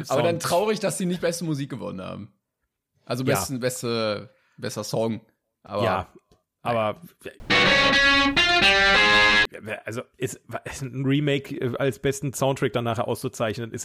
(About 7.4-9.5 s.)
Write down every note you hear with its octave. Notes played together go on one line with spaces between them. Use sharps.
G2 F#4
C2 C#4
C#4
F4 F5
G3
G#4 C5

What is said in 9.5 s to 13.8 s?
also ist, ein Remake äh, als besten Soundtrack dann nachher auszuzeichnen, ist